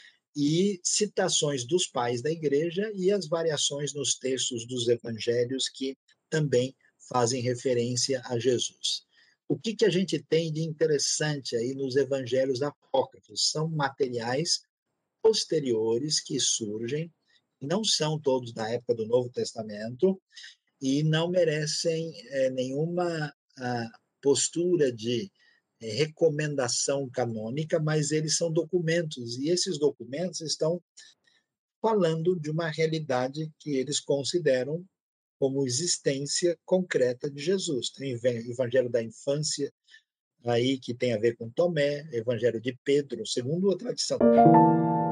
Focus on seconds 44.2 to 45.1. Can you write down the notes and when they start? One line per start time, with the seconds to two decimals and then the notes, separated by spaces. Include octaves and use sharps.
44.21 A#3 D5
44.37 F5
44.45 E3
44.54 A5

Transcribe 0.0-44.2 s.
E citações dos pais da igreja e as variações nos textos dos evangelhos que também fazem referência a Jesus. O que, que a gente tem de interessante aí nos evangelhos apócrifos? São materiais posteriores que surgem não são todos da época do Novo Testamento e não merecem é, nenhuma postura de recomendação canônica, mas eles são documentos e esses documentos estão falando de uma realidade que eles consideram como existência concreta de Jesus. Tem o Evangelho da Infância aí que tem a ver com Tomé, Evangelho de Pedro, segundo a tradição.